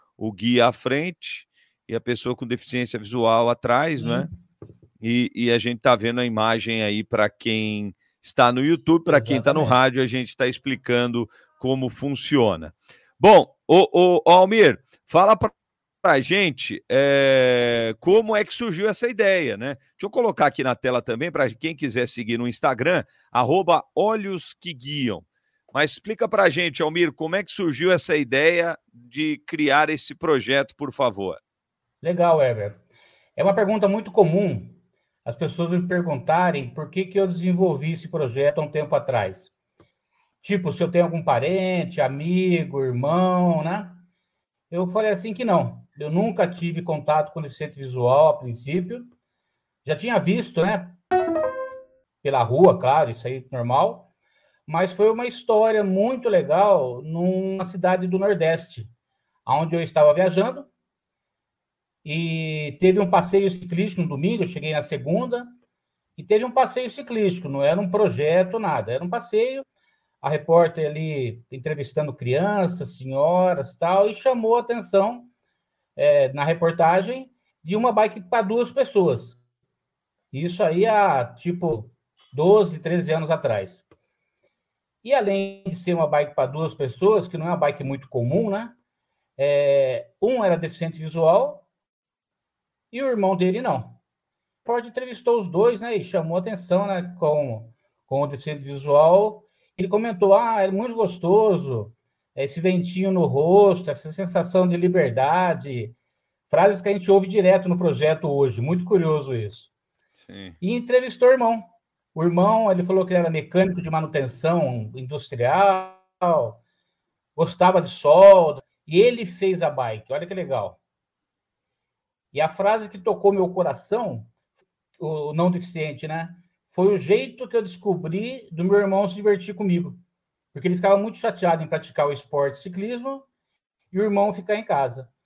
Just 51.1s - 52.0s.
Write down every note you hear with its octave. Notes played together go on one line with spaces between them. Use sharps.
F#4
E5
E4
D#5
C5